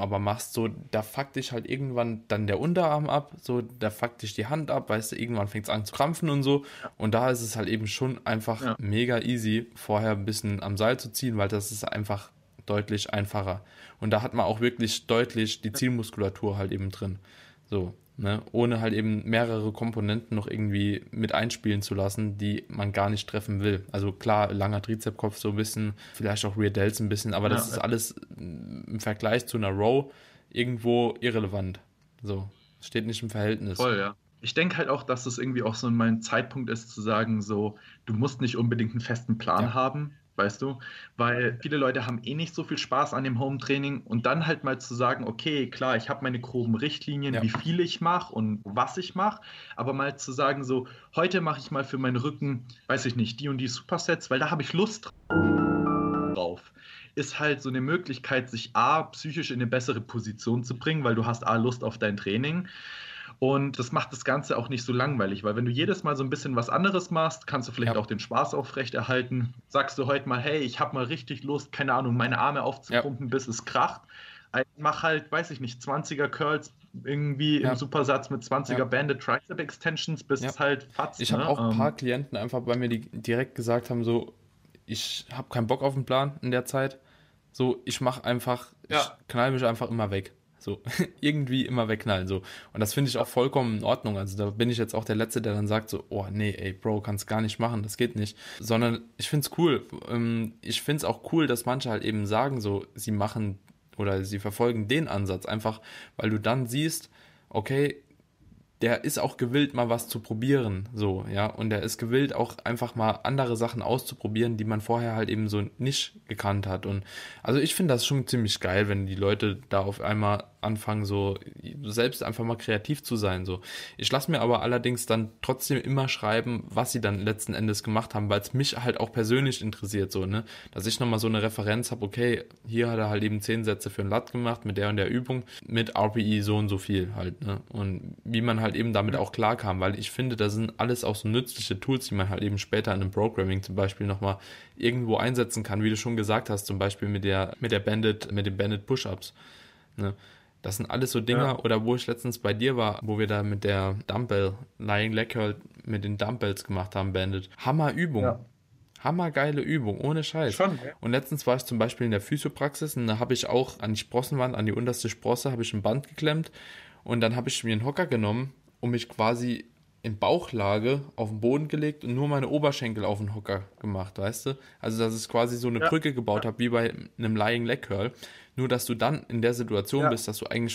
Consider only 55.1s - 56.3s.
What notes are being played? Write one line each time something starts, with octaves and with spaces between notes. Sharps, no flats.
G2 E3 A3 F6
E6
D6
E6